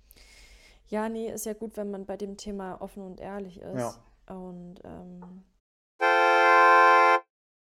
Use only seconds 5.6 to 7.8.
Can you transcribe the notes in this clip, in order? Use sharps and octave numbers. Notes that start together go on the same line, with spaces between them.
F4 A4 C5 G5